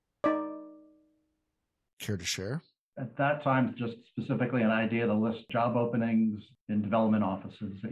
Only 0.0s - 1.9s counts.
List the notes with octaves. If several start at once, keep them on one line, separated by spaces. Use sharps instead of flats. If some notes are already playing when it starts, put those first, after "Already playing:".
D#4 D5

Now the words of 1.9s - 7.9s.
Care to share? At that time, just specifically an idea to list job openings in development offices at